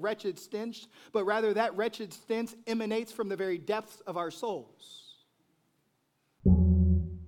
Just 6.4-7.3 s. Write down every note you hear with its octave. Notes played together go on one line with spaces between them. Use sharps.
E2 F3 F#3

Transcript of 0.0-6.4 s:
wretched stench, but rather that wretched stench emanates from the very depths of our souls.